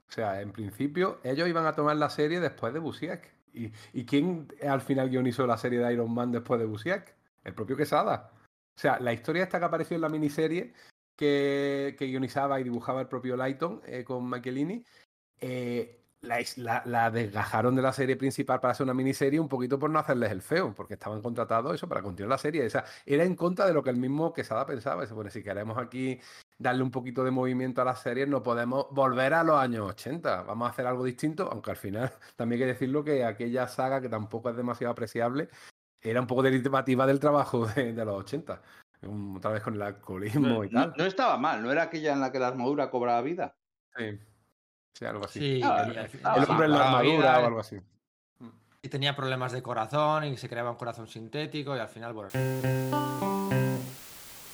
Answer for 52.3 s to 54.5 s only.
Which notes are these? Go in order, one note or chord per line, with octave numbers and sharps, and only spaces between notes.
C3
C3
D4
G3
C3